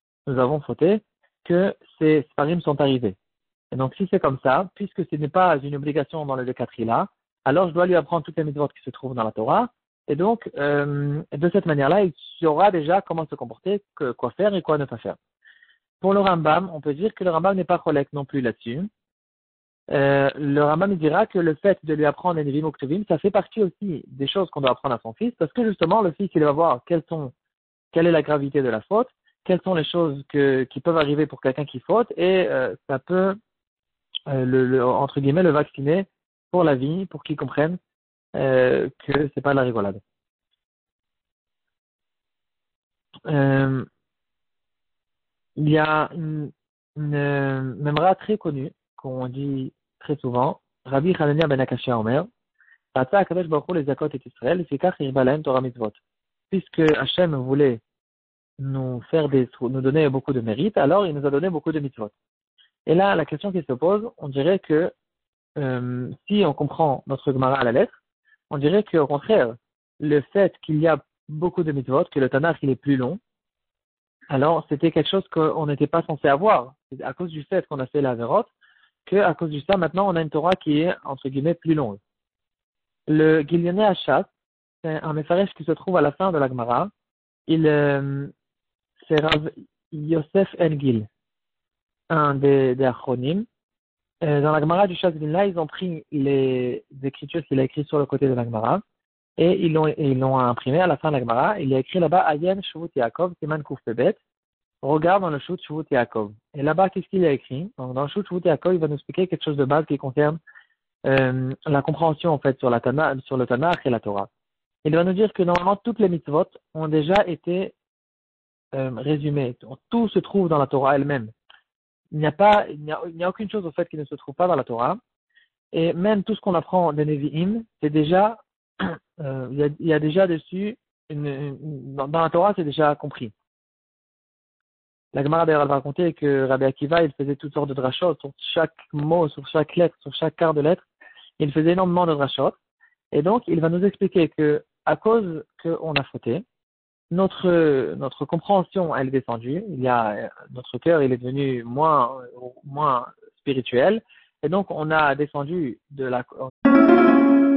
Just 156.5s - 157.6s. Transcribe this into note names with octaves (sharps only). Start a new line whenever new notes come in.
C#4
E4
F4
E4
C#4